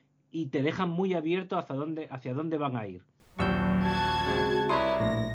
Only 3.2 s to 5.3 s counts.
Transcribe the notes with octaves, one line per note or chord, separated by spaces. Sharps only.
D#1 A#1 F#3 C#6 E6 G6
F#4 A5 G#6
C#3 G#3 C4
C2 E4 B4 C#5 A#5 C6 D#6
A#1 A2 A#6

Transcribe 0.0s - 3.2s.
y te dejan muy abierto hacia dónde, hacia dónde van a ir.